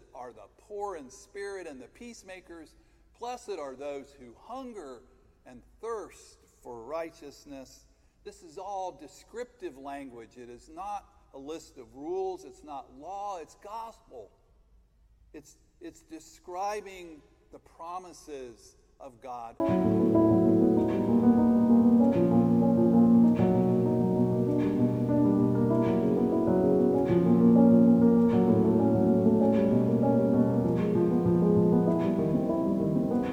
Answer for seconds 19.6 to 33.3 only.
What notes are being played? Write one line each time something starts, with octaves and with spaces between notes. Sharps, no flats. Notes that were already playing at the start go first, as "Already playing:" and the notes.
Already playing: C#4 E4
F#3
A2
B3
E4
F#3
A2
B3
D#4
G3
A#2
B3
D#4
G3
A#2
B3
C#4
F3
A#2
A#3
C#4
F3
A#2
A#3
D#4
F#3
B2
A#3
D#4
F#3
B2
A#3
D4
G3
B2
A#3
D4
G3
B2
A#3
E4
F#3
C#3
B3
E4
F#3
C#3
B3
C#4
F3
A#2
A#3
C#4
F3
A#2
A#3
C#4
F#3
A2
A3
C#4
F#3
A2
A3
C#4
G3
B2
A#3
C#4
G3
B2
A#3
F3
G#3
F3
B3
F3
G#3
F3
B3
E4
G3
D#3
C4
E4
G3
D#3
C4
B3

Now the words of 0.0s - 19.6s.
are the poor in spirit and the peacemakers. Blessed are those who hunger and thirst for righteousness. This is all descriptive language. It is not a list of rules, it's not law, it's gospel. It's, it's describing the promises of God